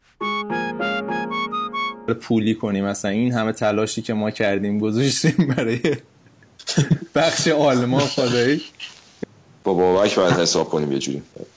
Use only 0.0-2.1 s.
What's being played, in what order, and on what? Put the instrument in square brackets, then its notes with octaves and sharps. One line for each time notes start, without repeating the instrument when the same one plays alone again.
[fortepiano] G#3 [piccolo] C#6
[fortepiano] F3 A#3 [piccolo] G#5
[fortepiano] G#3 C#4 [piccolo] F5
[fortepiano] F3 A#3 [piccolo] G#5
[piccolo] C#6
D#6
C#6